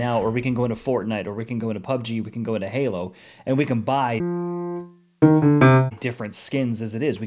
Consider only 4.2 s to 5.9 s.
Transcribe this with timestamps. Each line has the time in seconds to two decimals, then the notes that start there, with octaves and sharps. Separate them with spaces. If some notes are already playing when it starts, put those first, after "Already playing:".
Already playing: F3
5.22 D#3
5.42 D3
5.61 C3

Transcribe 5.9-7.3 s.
different skins as it is. We